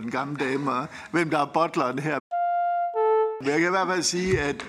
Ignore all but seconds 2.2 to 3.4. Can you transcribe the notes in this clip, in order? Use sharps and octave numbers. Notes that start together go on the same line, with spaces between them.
F5
A4